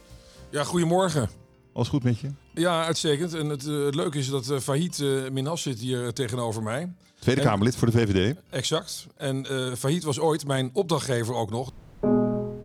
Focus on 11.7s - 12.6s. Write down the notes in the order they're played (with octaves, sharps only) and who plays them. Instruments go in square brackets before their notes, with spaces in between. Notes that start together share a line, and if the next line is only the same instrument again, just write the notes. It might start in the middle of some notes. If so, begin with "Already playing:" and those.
[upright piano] B2 G#3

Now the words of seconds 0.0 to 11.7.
Ja, goedemorgen. alles goed met je? Ja, uitstekend. En het, eh, het leuke is dat uh, Fahid eh, Minas zit hier tegenover mij. Tweede En- Kamerlid voor de VVD. Exact. En Fahid was ooit mijn opdrachtgever ook nog.